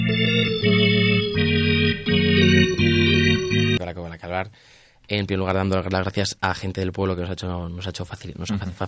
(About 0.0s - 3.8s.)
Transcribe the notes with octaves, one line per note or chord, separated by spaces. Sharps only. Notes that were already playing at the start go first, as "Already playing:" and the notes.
Already playing: A#2 F3 A3
A4
A#4
A4
A2 F#3 A3 G#4
F#2 D#3 G3 A#3
F#2 D#3 F#3 A#3 G#4
G4
F#4
F#2 D#3 G3 A#3 F4
G4
F#4
G#2 D#3 G3 A#3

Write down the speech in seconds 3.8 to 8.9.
que la que la que hablar. En primer lugar, dando las gracias a gente del pueblo que nos ha hecho, nos ha, hecho facil- nos ha fa-